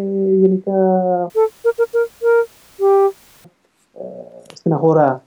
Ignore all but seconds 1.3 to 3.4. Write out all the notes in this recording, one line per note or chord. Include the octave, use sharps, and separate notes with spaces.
A4
A#4
A#4
A#4
A#4
G4